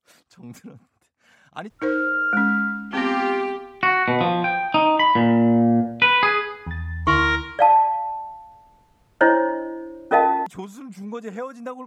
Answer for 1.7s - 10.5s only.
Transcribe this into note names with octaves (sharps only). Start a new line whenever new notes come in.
D#4 A#4 C5 F6
G#3 C#4
B3 C4 F4 G4
F#4
B2
F3
G5
D#4
B5
A#2
B4
G#4
E2 A6
D2 E4 A#4 C6 C#6
D5 F5 A5
D4 E4 C5 C#5 D#5
C#4 F4 A#4 D#5 F5 A5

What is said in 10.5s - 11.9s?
줬으면 준 거지 헤어진다고